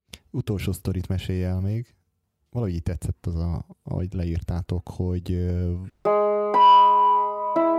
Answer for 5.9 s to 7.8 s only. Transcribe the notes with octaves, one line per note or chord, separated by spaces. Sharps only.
G#3
B5
E4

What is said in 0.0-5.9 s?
Utolsó sztorit mesélj el még. Valahogy így tetszett az, a, ahogy leírtátok, hogy